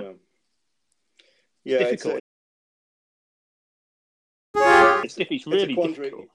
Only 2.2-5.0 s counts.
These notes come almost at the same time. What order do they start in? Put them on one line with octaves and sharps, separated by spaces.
G#4 C#5 F4 G4